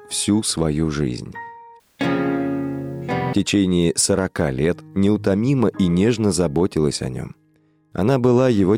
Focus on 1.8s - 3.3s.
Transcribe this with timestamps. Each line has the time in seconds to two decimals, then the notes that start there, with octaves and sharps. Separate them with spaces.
2.01 F2 C#3 F3 A#3 C#4
3.09 C3 D#3 G3 B3